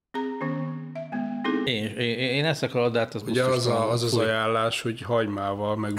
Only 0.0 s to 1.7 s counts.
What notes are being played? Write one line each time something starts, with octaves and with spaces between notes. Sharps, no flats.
C4 G#4 A#5
D#3 B3 C#4
E5
G#3 B3
B3 C4 D#4 E4 G#4 A4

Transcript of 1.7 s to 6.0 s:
Én, én, én eszek alatt, az Ugye az, a, az az ajánlás, hogy hagymával, meg